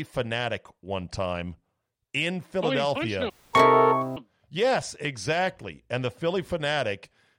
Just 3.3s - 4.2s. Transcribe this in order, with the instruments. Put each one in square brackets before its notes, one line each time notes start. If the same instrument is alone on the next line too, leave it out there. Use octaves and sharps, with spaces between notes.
[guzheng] C3 D#4 E4 [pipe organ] A4 A#4 [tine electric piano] C#6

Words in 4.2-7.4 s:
him. yes, exactly. And the Phillie Phanatic,